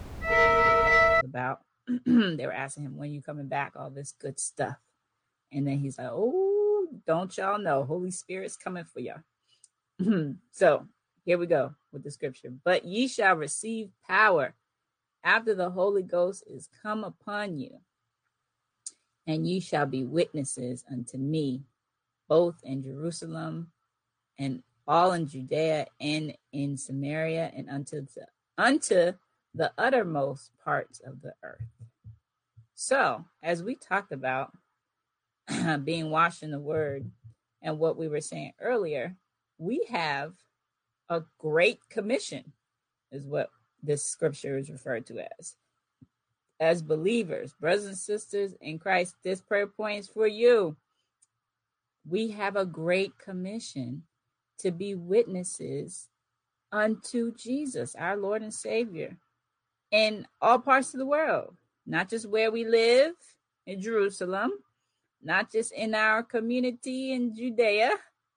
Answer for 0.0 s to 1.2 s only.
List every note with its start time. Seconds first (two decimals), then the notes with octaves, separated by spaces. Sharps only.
0.25 A#4 E5
0.85 E5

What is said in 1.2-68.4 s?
about they were asking him when you coming back all this good stuff and then he's like oh don't y'all know holy spirit's coming for y'all so here we go with the scripture but ye shall receive power after the holy ghost is come upon you and ye shall be witnesses unto me both in jerusalem and all in judea and in samaria and unto the unto the uttermost parts of the earth. So, as we talked about being washed in the word and what we were saying earlier, we have a great commission, is what this scripture is referred to as. As believers, brothers and sisters in Christ, this prayer point is for you. We have a great commission to be witnesses unto Jesus, our Lord and Savior in all parts of the world, not just where we live in Jerusalem, not just in our community in Judea,